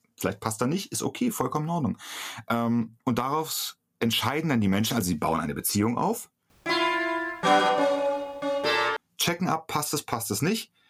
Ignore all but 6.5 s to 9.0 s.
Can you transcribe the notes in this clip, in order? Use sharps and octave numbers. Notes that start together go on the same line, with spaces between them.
E4 F4
F#3 B3 D4
C#4
C#4
A#2 A#3 A4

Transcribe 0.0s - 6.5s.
Vielleicht passt er nicht, ist okay, vollkommen in Ordnung. Ähm, und daraus entscheiden dann die Menschen, also sie bauen eine Beziehung auf,